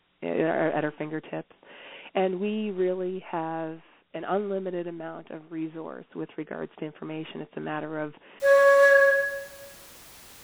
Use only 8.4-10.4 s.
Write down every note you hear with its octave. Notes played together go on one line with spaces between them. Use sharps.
C#5